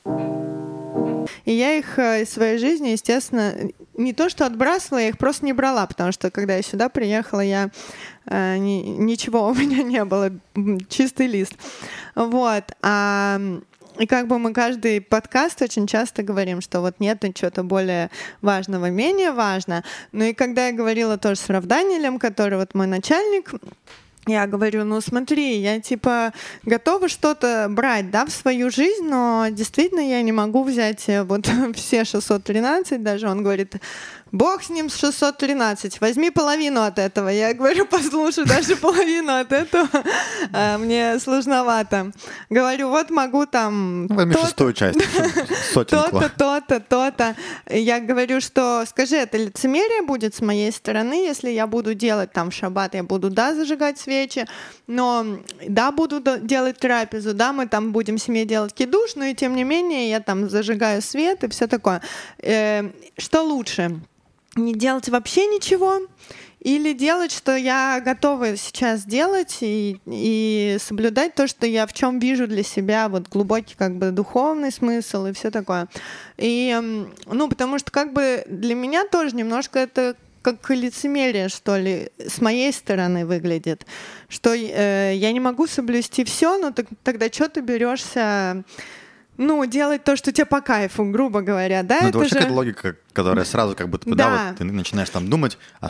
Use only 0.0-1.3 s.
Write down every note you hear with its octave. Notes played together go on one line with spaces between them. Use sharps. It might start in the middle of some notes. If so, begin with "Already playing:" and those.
C3 D#3 G3
C3 D#3 G3 A#3 D#4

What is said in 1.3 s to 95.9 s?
и я их э, из своей жизни, естественно, не то что отбрасывала, я их просто не брала, потому что когда я сюда приехала, я э, ни- ничего у меня не было, чистый лист. Вот. А, и как бы мы каждый подкаст очень часто говорим, что вот нет чего-то более важного, менее важно. Ну и когда я говорила тоже с Равданилем, который вот мой начальник, я говорю, ну смотри, я типа готова что-то брать, да, в свою жизнь, но действительно я не могу взять э, вот все 613 даже. Он говорит, бог с ним с 613, возьми половину от этого. Я говорю, послушай, даже половину от этого а, мне сложновато. Говорю, вот могу там... Ну, Возьми шестую часть, то-то, то-то, то-то. Я говорю, что скажи, это лицемерие будет с моей стороны, если я буду делать там шаббат, я буду, да, зажигать свечи, но да, буду делать трапезу, да, мы там будем семье делать кидуш, но и тем не менее я там зажигаю свет и все такое. Э, что лучше? Не делать вообще ничего или делать, что я готова сейчас делать и, и соблюдать то, что я в чем вижу для себя, вот глубокий как бы духовный смысл и все такое. И, ну, потому что как бы для меня тоже немножко это как лицемерие, что ли, с моей стороны выглядит, что э, я не могу соблюсти все, но так, тогда что ты берешься ну, делать то, что тебе по кайфу, грубо говоря, да? Ну, это, это вообще же... какая-то логика, которая сразу как будто бы, да, да вот ты начинаешь там думать, а